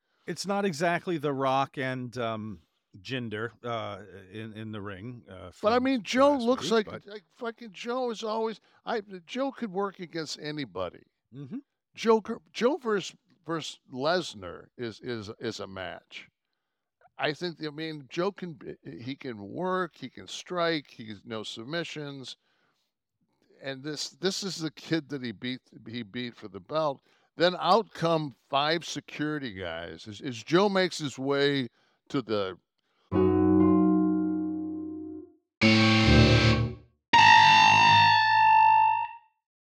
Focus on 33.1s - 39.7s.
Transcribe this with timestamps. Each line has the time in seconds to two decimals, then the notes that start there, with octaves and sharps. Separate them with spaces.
33.11 F#2 C#4 D#4 F#4
33.60 F4
35.63 A2 C4 C#5
36.04 D2 A#2
37.14 A5 A#5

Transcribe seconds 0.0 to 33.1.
It's not exactly The Rock and um, Jinder uh, in in the ring. Uh, But I mean, Joe looks week, like but- like fucking Joe is always. I Joe could work against anybody. Mhm. Joe Joe versus versus Lesnar is is is a match. I think. I mean, Joe can be- he can work. He can strike. He knows submissions. And this this is the kid that he beat he beat for the belt. Then out come five security guys. As, as Joe makes his way to the